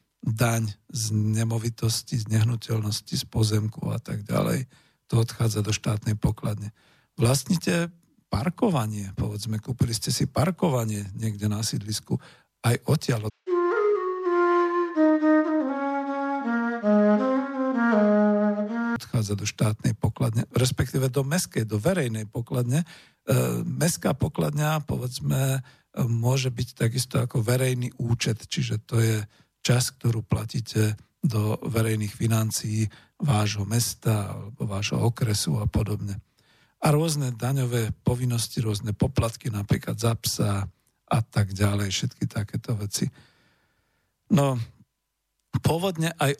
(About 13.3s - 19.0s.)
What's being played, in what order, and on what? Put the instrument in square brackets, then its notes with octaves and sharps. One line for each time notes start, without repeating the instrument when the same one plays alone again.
[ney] F#4
F4
A#4
G#4
F#4
F#4
F4
D#4
D#4
F4
D#4
C4
C#4
C#4
A#3
G#3
C4
C#4
C4
A#3
G#3
A#3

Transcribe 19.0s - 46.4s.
odchádza do štátnej pokladne, respektíve do meskej, do verejnej pokladne. E, mestská pokladňa, povedzme, e, môže byť takisto ako verejný účet, čiže to je čas, ktorú platíte do verejných financií vášho mesta alebo vášho okresu a podobne a rôzne daňové povinnosti, rôzne poplatky, napríklad za psa a tak ďalej, všetky takéto veci. No, pôvodne aj